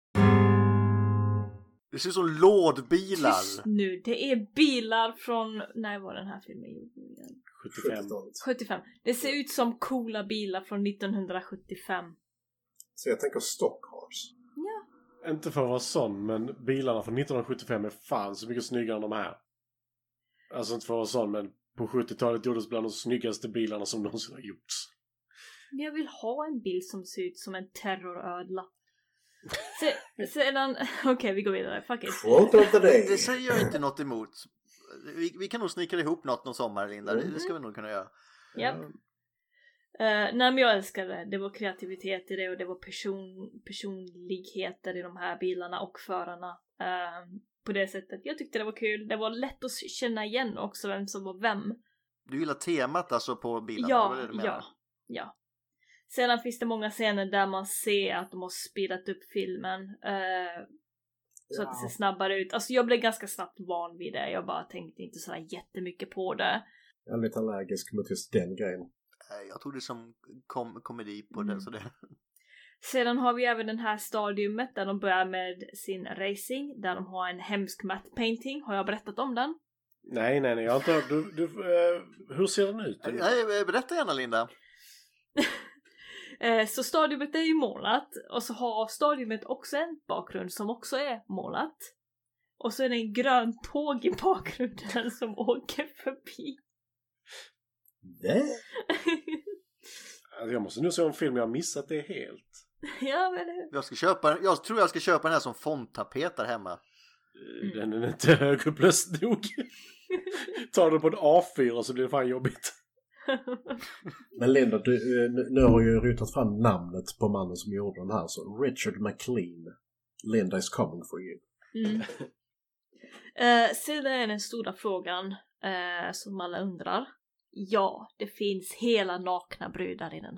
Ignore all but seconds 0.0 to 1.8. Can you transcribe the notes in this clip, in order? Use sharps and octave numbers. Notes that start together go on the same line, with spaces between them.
G#2 G3 G#3 B3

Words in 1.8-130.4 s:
Det ser ut som lådbilar. Tyst nu, det är bilar från, när var den här filmen gjord nu igen? 75. 70-talet. 75. Det ser ut som coola bilar från 1975. Så jag tänker Stockcars. Ja. Inte för att vara sån, men bilarna från 1975 är fan så mycket snyggare än de här. Alltså inte för att vara sån, men på 70-talet gjordes bland de snyggaste bilarna som någonsin har gjorts. Men jag vill ha en bil som ser ut som en terrorödla. Se, sedan, okej vi går vidare, fuck it. Det säger jag inte något emot. Vi, vi kan nog snicka ihop något någon sommar, Linda. Det, det ska vi nog kunna göra. Japp. Eh, nej men jag älskar det. Det var kreativitet i det och det var person, personligheter i de här bilarna och förarna. eh, på det sättet. Jag tyckte det var kul. Det var lätt att känna igen också vem som var vem. Du gillar temat alltså på bilarna? Ja, vad är det ja, ja. Sedan finns det många scener där man ser att de har speedat upp filmen. eh, så att det ser snabbare ut. Alltså jag blev ganska snabbt van vid det. Jag bara tänkte inte sådär jättemycket på det. Jag är lite allergisk mot just den grejen. Nej, Jag tog det som kom, komedi på Mm. det. Så det. Sedan har vi även den här stadiumet där de börjar med sin racing, där de har en hemsk matte painting. Har jag berättat om den? Nej, nej, nej. Jag har inte hört. Du, du, eh, hur ser den ut? Nej, berätta gärna Linda. Eh, så stadiumet är ju målat och så har stadiumet också en bakgrund som också är målat. Och så är det en grön tåg i bakgrunden som åker förbi. Nej. Alltså, jag måste nu se en film. Jag har missat det helt. ja men. Jag, ska köpa, jag tror jag ska köpa den här som fondtapet där hemma. Eh, Den är inte högupplöst nog. Ta den på en A4 så blir det fan jobbigt. Men Linda, du, eh, nu- nu har jag ju rotat fram namnet på mannen som gjorde den här. Så Richard McLean. Linda is coming for you. Mm. Eh, sedan är den stora frågan eh, som alla undrar. Ja, det finns hela nakna brudar i den